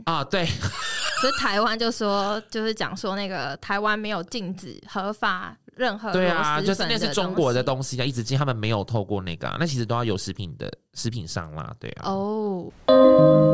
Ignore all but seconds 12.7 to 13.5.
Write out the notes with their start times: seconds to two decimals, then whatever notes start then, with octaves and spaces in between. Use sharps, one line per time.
12.88 C4 C5 D#5
13.04 D#4
13.18 D#3
13.33 G#3